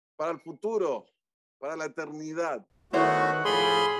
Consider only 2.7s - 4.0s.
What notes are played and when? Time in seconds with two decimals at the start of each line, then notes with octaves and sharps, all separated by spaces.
2.93 D#3 A3 B3 E4 F#4 C5 C#5 F#5
3.45 A2 F3 G3 G#4 B5 C6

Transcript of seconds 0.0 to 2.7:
para el futuro, para la eternidad.